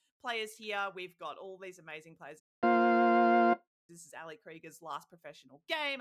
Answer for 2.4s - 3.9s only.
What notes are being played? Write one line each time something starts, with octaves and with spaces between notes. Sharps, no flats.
A#3 F4 C5 F5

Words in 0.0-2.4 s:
players here. We've got all these amazing players.